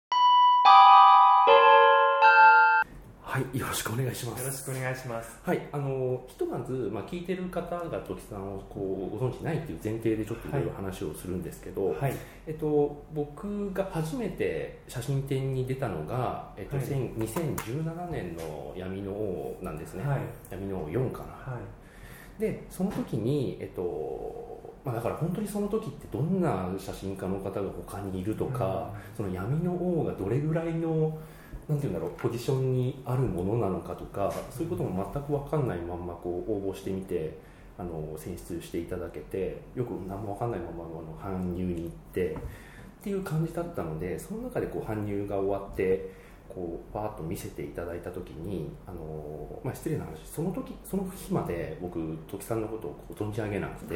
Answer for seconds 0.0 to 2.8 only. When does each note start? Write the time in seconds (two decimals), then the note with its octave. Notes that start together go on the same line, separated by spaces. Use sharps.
0.12 B5
0.65 G5 G#5 B5 D6 D#6
1.47 A#4 C#5 A5 C6
2.22 A5 F6 G6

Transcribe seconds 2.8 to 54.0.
はいよろしくお願いします。よろしくお願いします。はいあのひとまず、まあ、聞いてる方が時さんをこうご存知ないっていう前提でちょっといろいろ話をするんですけど、はい、えっと、僕が初めて写真展に出たのが、えっとはい、2017年の闇の王なんですね、はい、闇の王4かな、は い、でその時にえっとまあ、だから本当にその時ってどんな写真家の方が他にいるとか、うん、その闇の王がどれぐらいのなんていうんだろうポジションにあるものなのかとかそういうことも全く分かんないまんまこう応募してみてあの選出していただけてよく何も分かんないままあの搬入に行ってっていう感じだったのでその中でこう搬入が終わってこうバーッと見せていただいた時にあの、まあ、失礼な話その時その日まで僕時さんのことをこう存じ上げなくて。